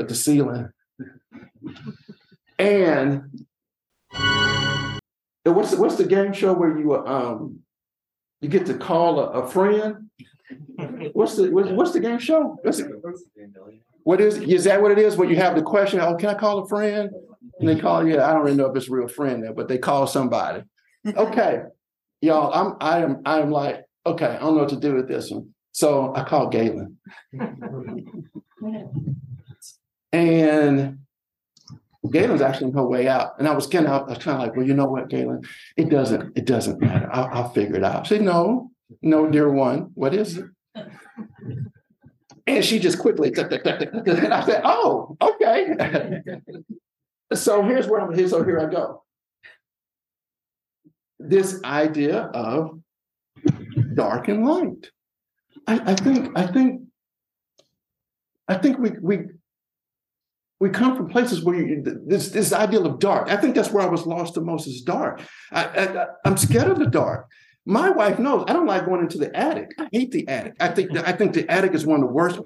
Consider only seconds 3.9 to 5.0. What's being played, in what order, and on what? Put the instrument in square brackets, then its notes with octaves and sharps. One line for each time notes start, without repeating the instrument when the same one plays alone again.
[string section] G#1 C#3 G4 B5 C#6 F#6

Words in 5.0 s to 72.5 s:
what's the, what's the game show where you um you get to call a, a friend? What's the what's, what's the game show? What's it, what is is that what it is? Where you have the question, oh, can I call a friend? And they call you. I don't really know if it's a real friend there, but they call somebody. Okay, y'all. I'm I am I am like okay. I don't know what to do with this one. So I called Galen, and Galen's actually on her way out, and I was kind of I was kind of like, well, you know what, Galen, it doesn't it doesn't matter. I'll, I'll figure it out. I said, no, no, dear one, what is it? And she just quickly, and I said, oh, okay. so here's where I'm here. So here I go. This idea of dark and light. I, I think, I think, I think we we we come from places where you, this this ideal of dark. I think that's where I was lost the most is dark. I, I, I'm scared of the dark. My wife knows I don't like going into the attic. I hate the attic. I think I think the attic is one of the worst